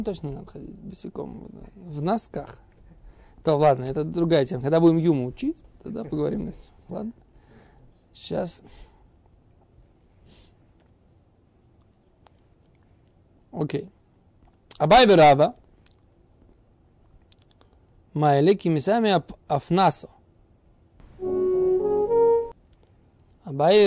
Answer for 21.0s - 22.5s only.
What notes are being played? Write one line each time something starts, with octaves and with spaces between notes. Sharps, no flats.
A#2 G#3 C#4 F#4
D#2 C#3 F3
A#2 F#3 C#4 G#4
C#3 F#3 C#4 A#4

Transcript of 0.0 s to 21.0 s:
точно не надо ходить. Босиком да, в носках. То ладно, это другая тема. Когда будем Юму учить, тогда поговорим на эту. Ладно? Сейчас. Окей. Абай Раба. Маэле кимисами ап- афнасо.